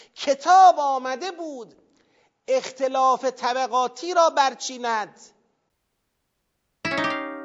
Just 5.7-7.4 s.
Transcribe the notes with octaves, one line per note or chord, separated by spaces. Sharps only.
E4
C#4
D#4
G4
F5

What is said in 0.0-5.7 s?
کتاب آمده بود اختلاف طبقاتی را برچیند.